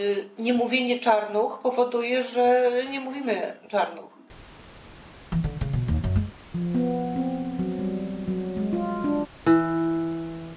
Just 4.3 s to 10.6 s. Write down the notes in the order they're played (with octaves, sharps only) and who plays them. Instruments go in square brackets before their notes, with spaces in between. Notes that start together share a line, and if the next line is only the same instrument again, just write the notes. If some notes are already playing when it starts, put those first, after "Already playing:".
[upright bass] E3
D3
C#3
B2
D#2
F#2
G#3
[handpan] F3
B3
C4
F#3
G3
F#3
G#3
F4
D4
[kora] E3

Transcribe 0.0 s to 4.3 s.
niemówienie czarnuch powoduje, że nie mówimy czarnuch.